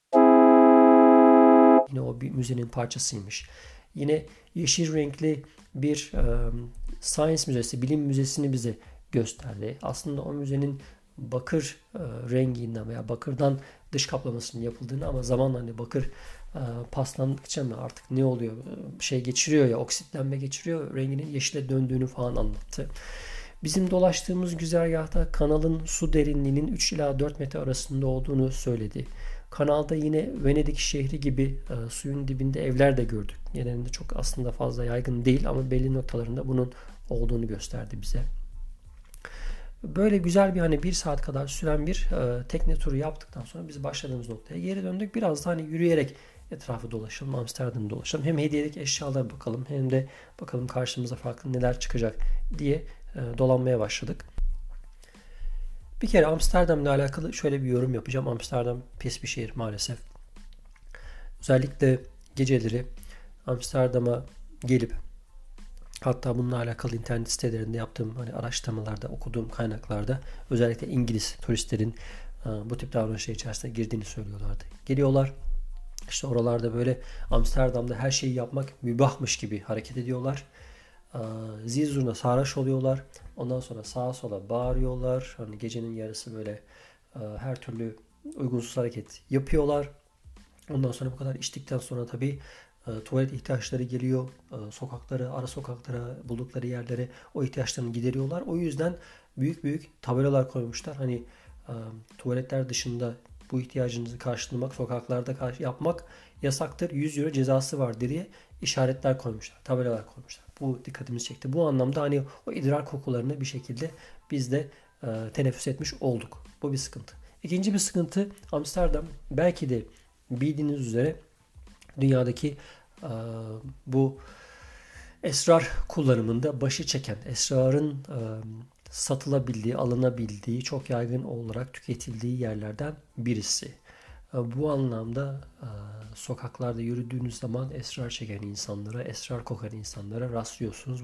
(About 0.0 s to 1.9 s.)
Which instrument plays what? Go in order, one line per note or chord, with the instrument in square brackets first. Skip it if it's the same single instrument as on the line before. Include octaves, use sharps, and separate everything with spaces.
[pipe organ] C4 E4 G#4